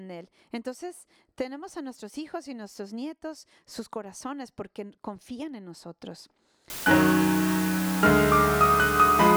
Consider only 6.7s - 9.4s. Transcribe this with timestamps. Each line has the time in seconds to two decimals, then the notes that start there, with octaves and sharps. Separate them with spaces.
6.86 F#2 D#3 F#3 F#6
8.03 D2 D3 G#3 F6
8.32 D6
8.61 D#6
8.80 F#6
9.00 D#6
9.19 F3 G#3 B5